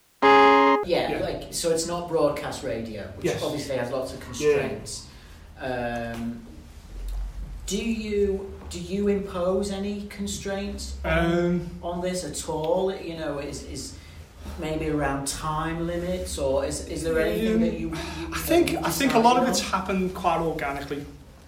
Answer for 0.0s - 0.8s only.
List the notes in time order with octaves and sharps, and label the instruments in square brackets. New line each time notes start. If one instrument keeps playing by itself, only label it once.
[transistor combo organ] C#4 A#5 C6 [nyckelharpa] G#4